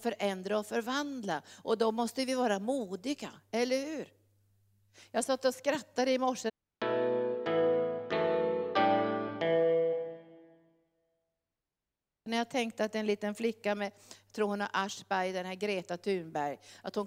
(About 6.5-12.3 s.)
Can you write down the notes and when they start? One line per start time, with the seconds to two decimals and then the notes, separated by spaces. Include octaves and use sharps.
6.82 B2 A3 E4
7.46 A2 E3 B3 E4
8.10 F#2 E3 A3
8.75 A2 G3 D4 G4
9.41 E3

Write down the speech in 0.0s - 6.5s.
förändra och förvandla. Och då måste vi vara modiga, eller hur? Jag satt och skrattade i morse